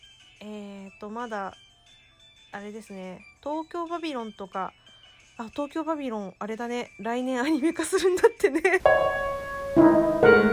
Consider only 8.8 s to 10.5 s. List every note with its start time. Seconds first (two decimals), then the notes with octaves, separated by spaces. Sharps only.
8.86 C#5
9.77 D#4 E4
10.23 G#3 A3 A#4 F#5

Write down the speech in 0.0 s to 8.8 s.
えっ、ー、とまだあれですね東京バビロンとかあ、東京バビロン、あれだね。来年アニメ化するんだってね。